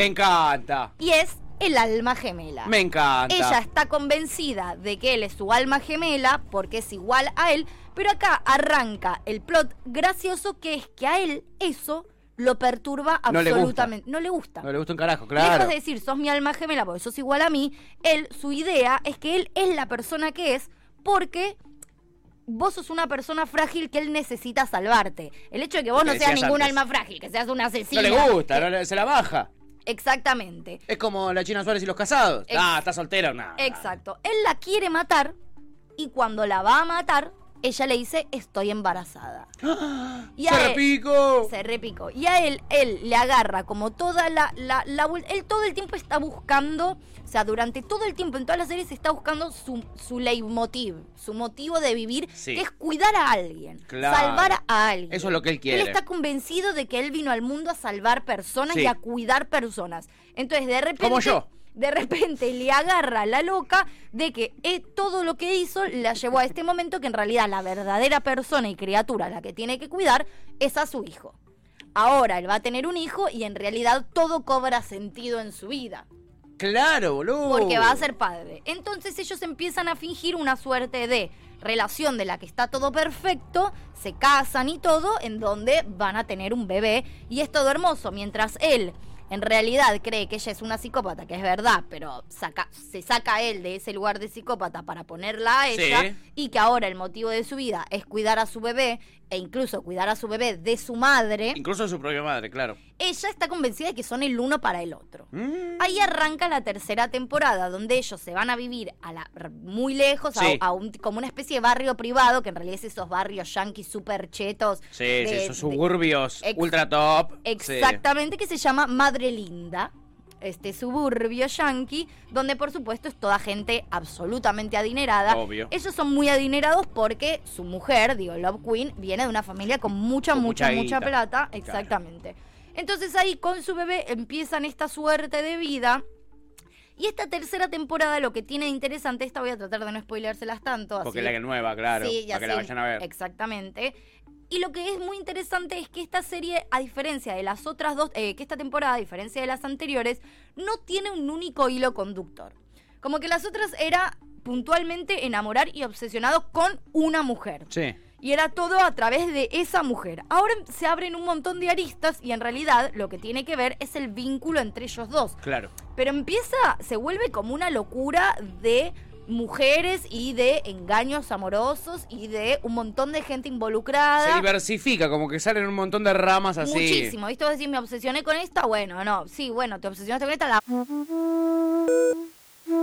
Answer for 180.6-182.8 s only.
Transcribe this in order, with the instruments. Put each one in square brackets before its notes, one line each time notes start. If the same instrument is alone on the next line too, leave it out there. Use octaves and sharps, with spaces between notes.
[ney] B3
D4
E4
[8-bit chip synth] B4
[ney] E4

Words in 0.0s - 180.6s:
Me encanta. y es el alma gemela. Me encanta. Ella está convencida de que él es su alma gemela porque es igual a él, pero acá arranca el plot gracioso que es que a él eso lo perturba No le absolutamente. No le gusta. No le gusta un carajo, Lejos claro. de decir, sos mi alma gemela porque sos igual a mí, él, su idea es que él es la persona que es porque vos sos una persona frágil que él necesita salvarte. El hecho de que vos no seas ningún antes. alma frágil, que seas una No asesina. le gusta, no le- se la baja. Exactamente. Es como la China Suárez y los casados. Ex- ah, está soltera o nada. Exacto. Él la quiere matar y cuando la va a matar, ella le dice, estoy embarazada. Y a ¡Se él- repicó! Se repicó. Y a él, él le agarra como toda la, la, la Él todo el tiempo está buscando, o sea, durante todo el tiempo en todas las series está buscando su, su leitmotiv, su motivo de vivir, Sí. que es cuidar a alguien, Claro. salvar a alguien. Eso es lo que él quiere. Él está convencido de que él vino al mundo a salvar personas Sí. y a cuidar personas. Entonces, de repente. Como yo. De repente le agarra la loca de que eh, todo lo que hizo la llevó a este momento que en realidad la verdadera persona y criatura a la que tiene que cuidar es a su hijo. Ahora él va a tener un hijo y en realidad todo cobra sentido en su vida. Claro, boludo. Porque va a ser padre. Entonces ellos empiezan a fingir una suerte de relación de la que está todo perfecto, se casan y todo, en donde van a tener un bebé y es todo hermoso, mientras él en realidad cree que ella es una psicópata, que es verdad, pero saca, se saca a él de ese lugar de psicópata para ponerla a Sí. ella y que ahora el motivo de su vida es cuidar a su bebé e incluso cuidar a su bebé de su madre, Incluso su propia madre, claro. ella está convencida de que son el uno para el otro. Mm. Ahí arranca la tercera temporada, donde ellos se van a vivir a la, muy lejos, a- Sí. a, un, como una especie de barrio privado, que en realidad es esos barrios yanquis súper chetos. Sí, de- esos de- suburbios ultra top. Exactamente, que se llama Madre Linda. Este suburbio yankee, donde por supuesto es toda gente absolutamente adinerada. Obvio. Ellos son muy adinerados porque su mujer, digo, Love Queen, viene de una familia con mucha, Con mucha, mucha plata. Exactamente. Entonces ahí con su bebé empiezan esta suerte de vida. Y esta tercera temporada lo que tiene de interesante, esta voy a tratar de no spoilérselas tanto. Porque así- la que nueva, claro. Sí, ya para que la vayan a ver. Exactamente. Y lo que es muy interesante es que esta serie, a diferencia de las otras dos, eh, que esta temporada, a diferencia de las anteriores, no tiene un único hilo conductor. Como que las otras era puntualmente enamorar y obsesionados con una mujer. Sí. Y era todo a través de esa mujer. Ahora se abren un montón de aristas y en realidad lo que tiene que ver es el vínculo entre ellos dos. Claro. Pero empieza, se vuelve como una locura de mujeres y de engaños amorosos y de un montón de gente Se involucrada. diversifica, como que salen un montón de ramas así. Muchísimo, ¿viste? Vos decís, me obsesioné con esta, bueno, no, sí, bueno, te obsesionaste con esta, la